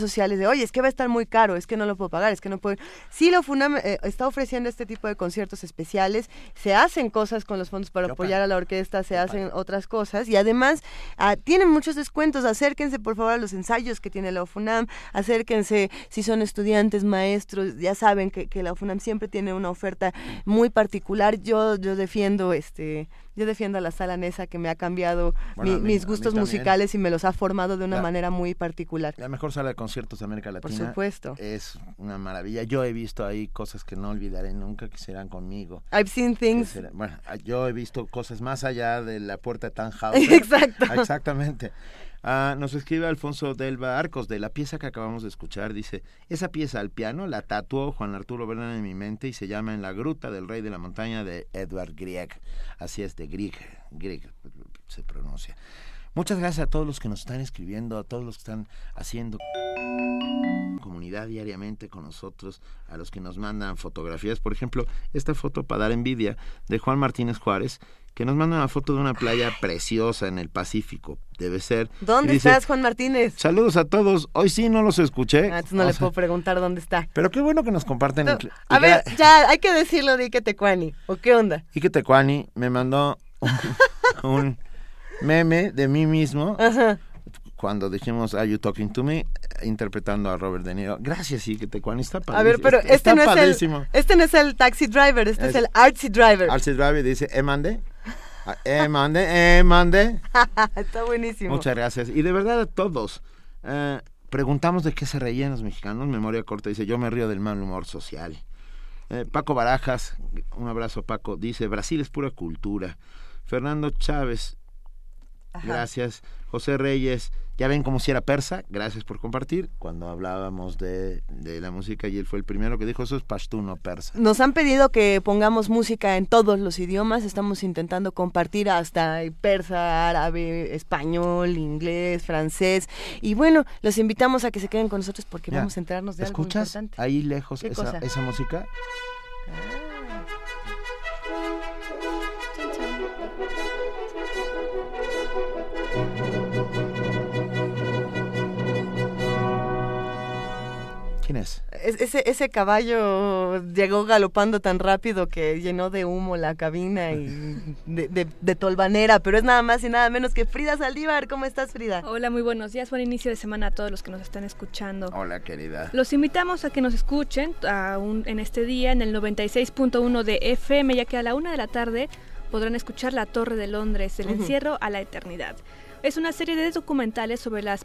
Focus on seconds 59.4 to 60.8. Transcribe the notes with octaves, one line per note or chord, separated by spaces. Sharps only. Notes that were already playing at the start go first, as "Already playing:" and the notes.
Already playing: D5 F#5
F#4
B3
B3
C#4
F#3